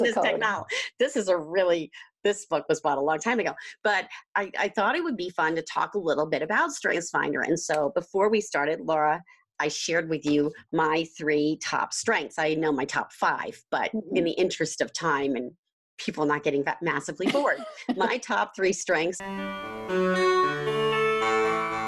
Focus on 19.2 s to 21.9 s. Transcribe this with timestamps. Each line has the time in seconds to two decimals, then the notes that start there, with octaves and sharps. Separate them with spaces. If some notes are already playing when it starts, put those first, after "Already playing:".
Already playing: G3
19.37 D4
19.63 A2
19.89 F#3
20.14 F#4
20.40 D3
20.67 A3
20.93 A4
21.18 A2
21.44 E3
21.70 A2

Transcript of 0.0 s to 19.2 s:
in this technology. This is a really this book was bought a long time ago. But I, I thought it would be fun to talk a little bit about Strengths Finder. And so before we started, Laura, I shared with you my three top strengths. I know my top five, but mm-hmm. in the interest of time and people not getting massively bored, my top three strengths